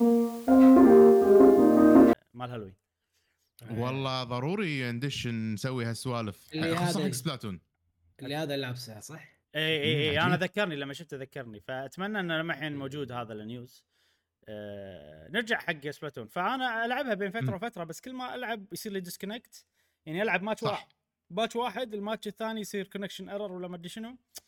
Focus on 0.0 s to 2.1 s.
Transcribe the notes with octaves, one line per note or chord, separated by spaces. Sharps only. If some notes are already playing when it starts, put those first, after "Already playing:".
Already playing: A#3
C4 F5
F4
A#3 G4
G#3 G4
F4
A#2 D#4
D#4
F4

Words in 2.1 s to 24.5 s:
مال هالوين. والله ضروري ندش نسوي هالسوالف. اللي خصوصا هذا- حق Splatoon. اللي هذا لابسه صح؟ إي إي إي أنا. ذكرني لما شفته ذكرني. فأتمنى انه لما الحين موجود هذا ال news. آه نرجع حق Splatoon. فأنا ألعبها بين فترة. وفترة بس كل ما ألعب يصير لي disconnect يعني ألعب ماتش صح. واحد. ماتش واحد الماتش الثاني يصير connection error ولا ما أدري شنو.